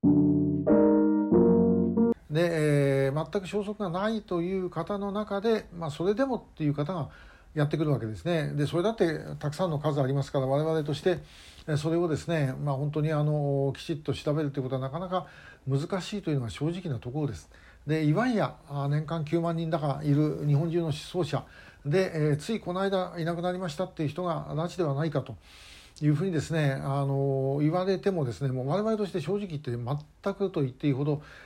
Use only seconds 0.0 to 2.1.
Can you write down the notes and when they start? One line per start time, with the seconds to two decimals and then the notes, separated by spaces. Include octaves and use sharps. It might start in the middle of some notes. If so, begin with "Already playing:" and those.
0.03 F#2 D3 F#3 D4
0.67 G#3 D#4 A#4 D5
1.31 F#2 F3 A#3 F4 A#4
1.96 F#3 A#3